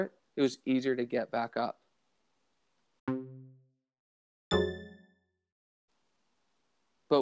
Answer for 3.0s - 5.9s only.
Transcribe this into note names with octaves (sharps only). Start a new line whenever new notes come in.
C3
F2 F#3 G#3 A6